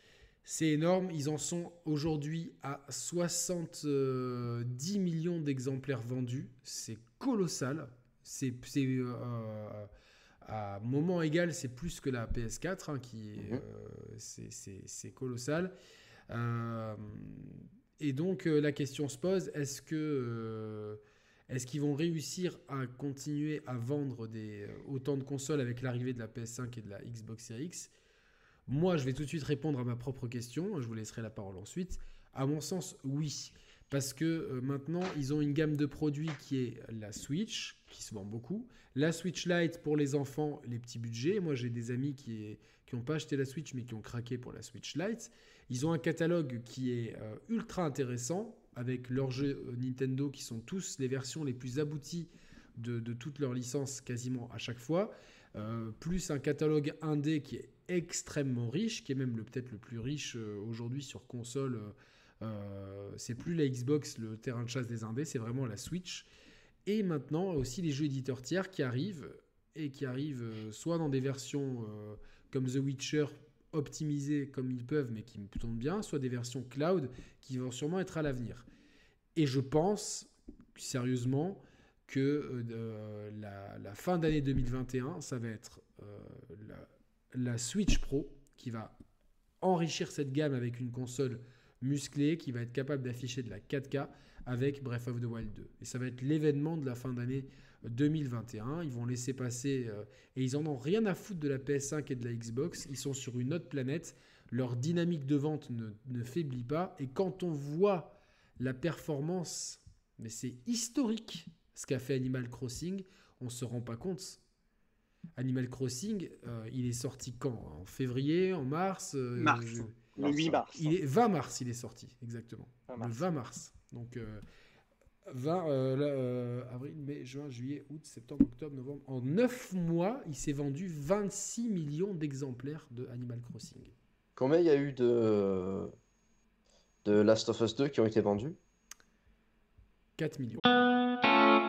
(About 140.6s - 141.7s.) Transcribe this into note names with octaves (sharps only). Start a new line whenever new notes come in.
B3
A3 C#4 F4 A4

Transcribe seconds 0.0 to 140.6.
C'est énorme. Ils en sont aujourd'hui à 70 millions d'exemplaires vendus. C'est colossal. C'est euh, à moment égal, c'est plus que la PS4, hein, qui Mhm. c'est colossal. Euh, et donc euh, la question se pose est-ce que euh, est-ce qu'ils vont réussir à continuer à vendre des, euh, autant de consoles avec l'arrivée de la PS5 et de la Xbox Series X? Moi, je vais tout de suite répondre à ma propre question. Je vous laisserai la parole ensuite. À mon sens, oui. Parce que euh, maintenant, ils ont une gamme de produits qui est la Switch, qui se vend beaucoup. La Switch Lite pour les enfants, les petits budgets. Moi, j'ai des amis qui n'ont pas acheté la Switch, mais qui ont craqué pour la Switch Lite. Ils ont un catalogue qui est euh, ultra intéressant, avec leurs jeux euh, Nintendo qui sont tous les versions les plus abouties de, toutes leurs licences quasiment à chaque fois. Euh, plus un catalogue indé qui est extrêmement riche, qui est même peut-être le plus riche euh, aujourd'hui sur console. euh, c'est plus la Xbox le terrain de chasse des indés, c'est vraiment la Switch. Et maintenant aussi les jeux éditeurs tiers qui arrivent et qui arrivent euh, soit dans des versions comme The Witcher optimisées comme ils peuvent mais qui me tournent bien, soit des versions cloud qui vont sûrement être à l'avenir. Et je pense sérieusement que euh, euh, la, fin d'année 2021, ça va être euh, la, Switch Pro qui va enrichir cette gamme avec une console musclée qui va être capable d'afficher de la 4K avec Breath of the Wild 2. Et ça va être l'événement de la fin d'année 2021. Ils vont laisser passer et ils en ont rien à foutre de la PS5 et de la Xbox. Ils sont sur une autre planète. Leur dynamique de vente ne, ne faiblit pas. Et quand on voit la performance, mais c'est historique ce qu'a fait Animal Crossing, on se rend pas compte. Animal Crossing, euh, il est sorti quand? En février, en mars euh, Mars. je- Le 8 mars. il est 20 mars, il est sorti, exactement. 20 Le mars. 20 mars. Donc, euh, 20, euh, là, euh, avril, mai, juin, juillet, août, septembre, octobre, novembre. En 9 mois, il s'est vendu 26 millions d'exemplaires de Animal Crossing. Combien il y a eu de... de Last of Us 2 qui ont été vendus? 4 millions.